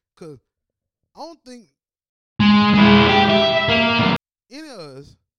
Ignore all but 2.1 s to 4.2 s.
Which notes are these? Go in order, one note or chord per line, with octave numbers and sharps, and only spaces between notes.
G#3
G#3 E4
G4
E5
A#3
F#2 B2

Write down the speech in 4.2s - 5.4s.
any of us